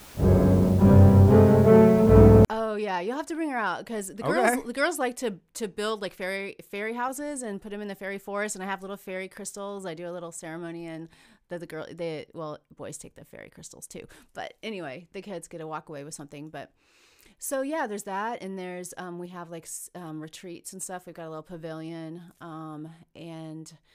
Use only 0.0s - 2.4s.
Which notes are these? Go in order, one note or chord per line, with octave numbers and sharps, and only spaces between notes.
G1 C#2 F#2
F#1 G2 C3 G3
C3 G#3 A3
F#3 A3
B1 E2 G#2 C#3 A3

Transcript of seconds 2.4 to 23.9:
Oh yeah, you'll have to bring her out because the girls Okay. the girls like to to build like fairy fairy houses and put them in the fairy forest. And I have little fairy crystals. I do a little ceremony and the the girl they well boys take the fairy crystals too. But anyway, the kids get to walk away with something. But so yeah, there's that, and there's um, we have like um, retreats and stuff. We've got a little pavilion, um, and